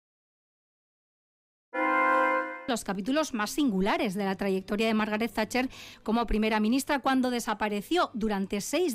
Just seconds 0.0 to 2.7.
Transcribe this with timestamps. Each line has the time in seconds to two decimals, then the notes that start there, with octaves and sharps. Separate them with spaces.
1.74 C4 D#4 F4 B4 C5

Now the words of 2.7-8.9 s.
los capítulos más singulares de la trayectoria de Margaret Thatcher como primera ministra cuando desapareció durante seis